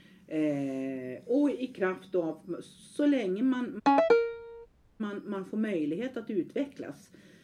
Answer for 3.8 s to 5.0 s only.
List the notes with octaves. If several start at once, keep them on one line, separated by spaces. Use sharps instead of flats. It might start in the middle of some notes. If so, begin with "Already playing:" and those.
C#4
E5
A#4